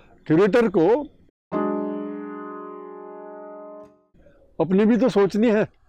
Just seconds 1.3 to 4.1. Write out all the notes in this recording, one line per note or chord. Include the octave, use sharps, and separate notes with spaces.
F#3 G#3 D4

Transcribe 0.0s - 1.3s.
क्यूरेटर को